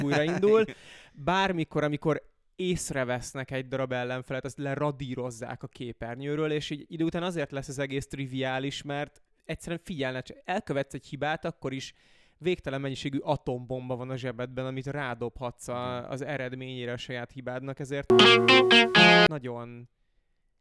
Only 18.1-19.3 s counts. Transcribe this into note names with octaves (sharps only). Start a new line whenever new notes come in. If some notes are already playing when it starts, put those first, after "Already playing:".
Already playing: A#2 F#4
G#3
A#3
C4 F#4
A#3
F3 G#3